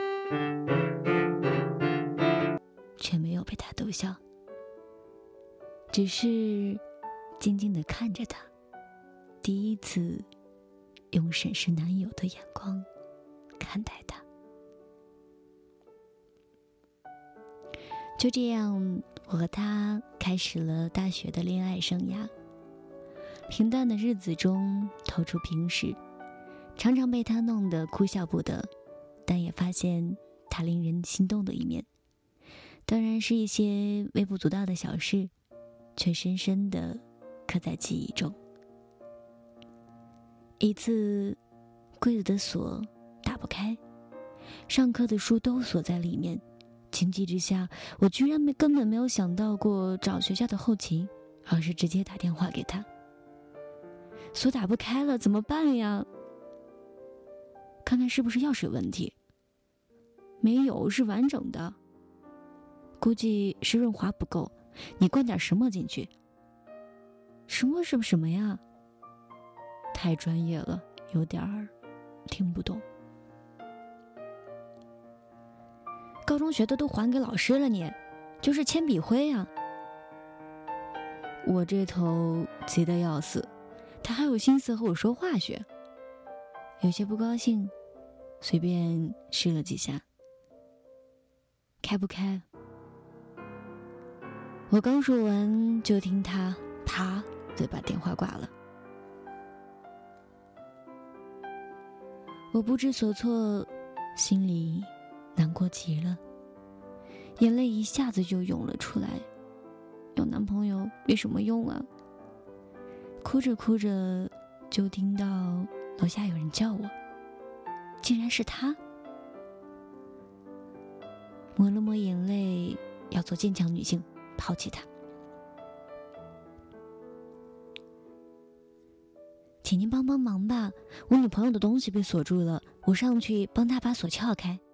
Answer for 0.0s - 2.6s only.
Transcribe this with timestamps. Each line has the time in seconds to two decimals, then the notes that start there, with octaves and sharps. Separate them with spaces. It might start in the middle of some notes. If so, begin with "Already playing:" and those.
Already playing: G4
0.30 D3
0.67 C#3 E3
1.05 D3 F3 A4
1.42 C#3 E3 G4
1.80 D3 F4
2.18 D3 F3 E4